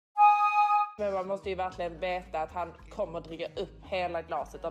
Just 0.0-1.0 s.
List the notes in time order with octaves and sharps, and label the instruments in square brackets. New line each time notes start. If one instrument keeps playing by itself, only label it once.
[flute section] G#5 D#6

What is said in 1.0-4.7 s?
Men man måste ju verkligen veta att han kommer att dricka upp hela glaset av